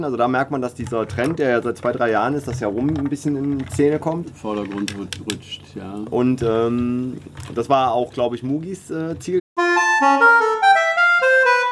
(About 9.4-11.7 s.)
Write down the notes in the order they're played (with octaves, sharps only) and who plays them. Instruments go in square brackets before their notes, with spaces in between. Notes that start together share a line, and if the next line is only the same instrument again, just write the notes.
[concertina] F4
A5
C#4
A#4
A4
G5
E5
F5
C5
B4